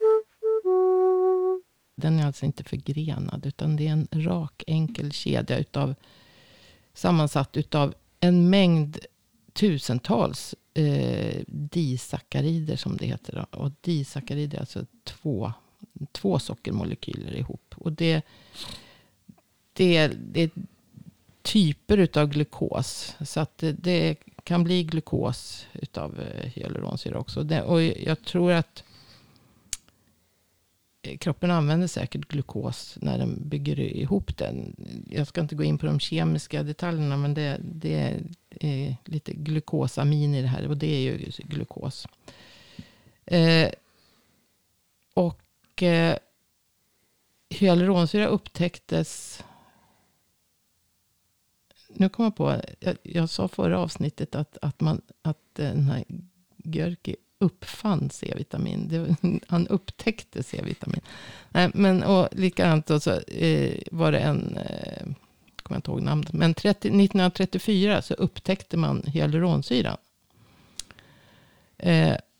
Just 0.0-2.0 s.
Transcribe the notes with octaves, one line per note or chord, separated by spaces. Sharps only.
A4
A4
F#4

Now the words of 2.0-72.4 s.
Den är alltså inte förgrenad. Utan det är en rak enkel kedja utav, sammansatt utav en mängd tusentals eh, disackarider som det heter. Då. Och disackarider är alltså två, två sockermolekyler ihop. Och det, det, det typer utav glukos. Så att det, det kan bli glukos utav eh, hyaluronsyra också. Det, och jag tror att eh, kroppen använder säkert glukos när den bygger ihop den. Jag ska inte gå in på de kemiska detaljerna, men det, det är lite glukosamin i det här. Och det är ju glukos. Eh, och eh, hyaluronsyra upptäcktes nu kom jag på, jag, jag sa förra avsnittet att, att, man, att eh, den här Görki uppfann C-vitamin. Det, han upptäckte C-vitamin. Nej, men och likadant då så eh, var det en, eh, kommer jag inte ihåg namnet, men 30, 1934 så upptäckte man hyaluronsyran. Eh,